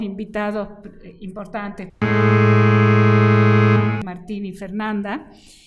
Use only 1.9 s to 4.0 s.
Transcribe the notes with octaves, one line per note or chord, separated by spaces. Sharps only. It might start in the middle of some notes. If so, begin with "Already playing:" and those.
A2 G#3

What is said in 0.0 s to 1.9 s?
invitados importantes,